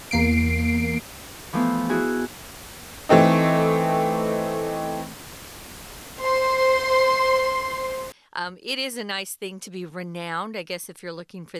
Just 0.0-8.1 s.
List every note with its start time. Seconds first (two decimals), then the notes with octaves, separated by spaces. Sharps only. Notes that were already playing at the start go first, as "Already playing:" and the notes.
0.11 E2 A#3 C7 D7
1.53 E3 F3 A3 B3 E4
1.89 E4 F#4 G#4
3.09 E3 A3 C4 D#4
6.20 C5 C6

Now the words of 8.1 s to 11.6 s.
Um, it is a nice thing to be renowned, I guess, if you're looking for